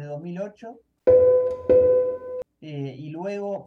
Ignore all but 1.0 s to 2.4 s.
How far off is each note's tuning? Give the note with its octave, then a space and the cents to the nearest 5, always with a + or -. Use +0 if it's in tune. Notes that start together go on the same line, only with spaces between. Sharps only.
B4 +35
B4 +35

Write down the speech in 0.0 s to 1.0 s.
de 2008